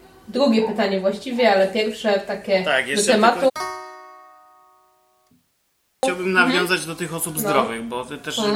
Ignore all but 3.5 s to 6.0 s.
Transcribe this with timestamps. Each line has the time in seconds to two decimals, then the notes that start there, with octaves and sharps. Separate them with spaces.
3.56 D#4 F#4